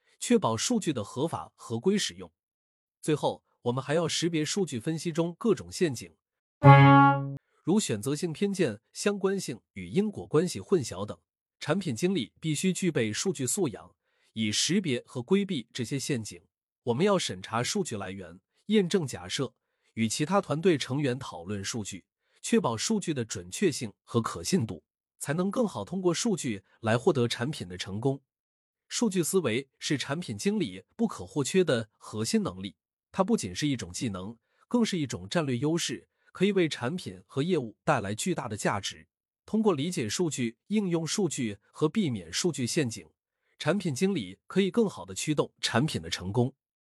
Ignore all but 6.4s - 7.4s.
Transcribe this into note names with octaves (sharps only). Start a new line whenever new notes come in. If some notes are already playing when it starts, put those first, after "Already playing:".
C#3 C#4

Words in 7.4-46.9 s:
如选择性偏见、相关性与因果关系混淆等。产品经理必须具备数据素养，以识别和规避这些陷阱。我们要审查数据来源，验证假设，与其他团队成员讨论数据，确保数据的准确性和可信度，才能更好通过数据来获得产品的成功。数据思维是产品经理不可或缺的核心能力，它不仅是一种技能，更是一种战略优势，可以为产品和业务带来巨大的价值。通过理解数据、应用数据和避免数据陷阱，产品经理可以更好的驱动产品的成功。